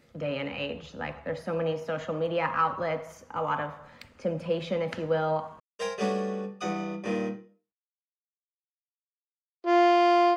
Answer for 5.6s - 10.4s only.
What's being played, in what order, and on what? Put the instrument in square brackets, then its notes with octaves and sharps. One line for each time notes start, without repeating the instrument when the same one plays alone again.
[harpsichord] A#4 C5 E5 G5 G#5 A#5
G3 A3 B3 C#4 D4 F#4
E2 G2 F#5 D#6
G2 A#2 D#3
[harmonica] F4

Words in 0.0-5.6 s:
day and age. Like, there's so many social media outlets, a lot of temptation, if you will.